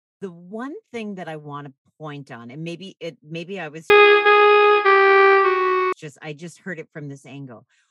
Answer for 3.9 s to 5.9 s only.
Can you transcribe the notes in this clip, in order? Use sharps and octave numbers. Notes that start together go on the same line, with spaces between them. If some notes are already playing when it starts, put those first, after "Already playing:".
Already playing: G#4
G#4
G4
F#4